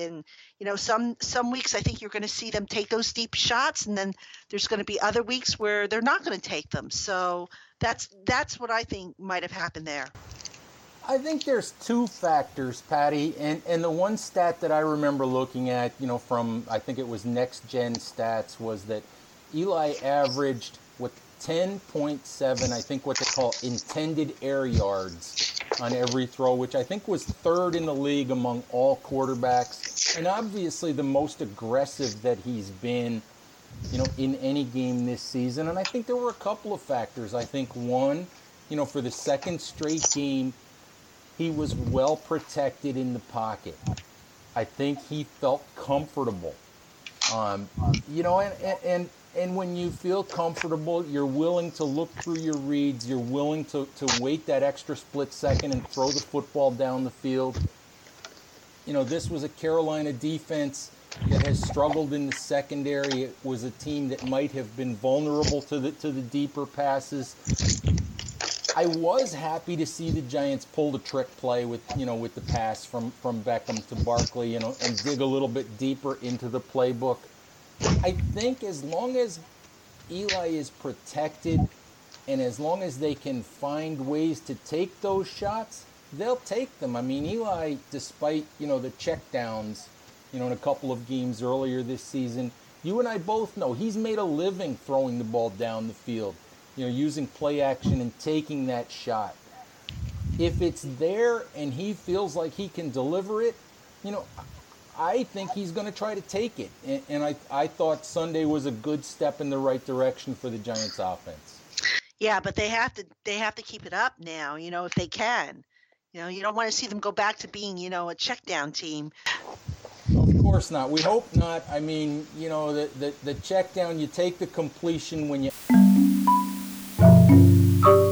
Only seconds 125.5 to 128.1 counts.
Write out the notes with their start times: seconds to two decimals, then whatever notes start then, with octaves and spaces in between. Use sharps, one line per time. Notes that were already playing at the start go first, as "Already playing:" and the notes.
125.70 G3 B3
125.96 C#4
126.27 B5
126.99 G2 B2 F3 E5
127.29 G2 C#4
127.83 G4 D5 C#6 D#6 E6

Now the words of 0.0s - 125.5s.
And you know some some weeks I think you're going to see them take those deep shots, and then there's going to be other weeks where they're not going to take them. So that's that's what I think might have happened there. I think there's two factors, Patty, and, and the one stat that I remember looking at, you know, from I think it was Next Gen Stats, was that Eli averaged what 10.7, I think what they call intended air yards on every throw, which I think was third in the league among all quarterbacks, and obviously the most aggressive that he's been, you know, in any game this season. And I think there were a couple of factors. I think one, you know, for the second straight game he was well protected in the pocket. I think he felt comfortable. Um, you know, and, and and when you feel comfortable, you're willing to look through your reads. You're willing to, to wait that extra split second and throw the football down the field. You know, this was a Carolina defense that has struggled in the secondary. It was a team that might have been vulnerable to the to the deeper passes. I was happy to see the Giants pull the trick play with you know with the pass from from Beckham to Barkley, you know, and dig a little bit deeper into the playbook. I think as long as Eli is protected and as long as they can find ways to take those shots, they'll take them. I mean, Eli, despite you know the checkdowns, you know, in a couple of games earlier this season, you and I both know he's made a living throwing the ball down the field you know, using play action and taking that shot. If it's there and he feels like he can deliver it, you know, I think he's going to try to take it. And, and I, I thought Sunday was a good step in the right direction for the Giants offense. Yeah, but they have to they have to keep it up now, you know, if they can. You know, you don't want to see them go back to being, you know, a check down team course not. We hope not. I mean, you know, the, the, the check down, you take the completion when you